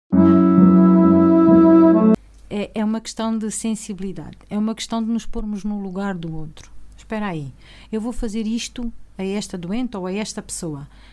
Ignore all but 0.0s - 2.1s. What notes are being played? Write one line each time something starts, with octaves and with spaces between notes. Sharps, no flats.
F#2 E4
F#3 B3
F#2
F#3 B3
A3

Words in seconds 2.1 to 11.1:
É, é uma questão de sensibilidade, é uma questão de nos pormos no lugar do outro. Espera aí, eu vou fazer isto a esta doente ou a esta pessoa.